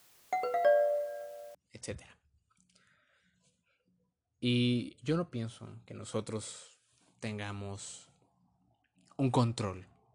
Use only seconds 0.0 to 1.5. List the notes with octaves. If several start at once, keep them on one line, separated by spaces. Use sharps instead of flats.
F#5
B4
F5
D5